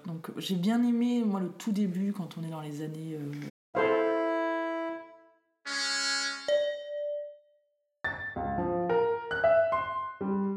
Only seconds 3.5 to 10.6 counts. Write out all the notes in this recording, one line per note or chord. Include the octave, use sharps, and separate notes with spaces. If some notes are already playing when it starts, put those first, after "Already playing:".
E4 A4 C5 F5
G#3 C#4
D5
A6
C#2
F3
A#4
F#6
E5
C6
G3